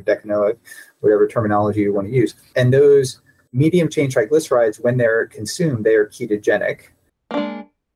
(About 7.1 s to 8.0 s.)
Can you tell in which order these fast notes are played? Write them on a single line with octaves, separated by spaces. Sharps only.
A#3 D4 G#3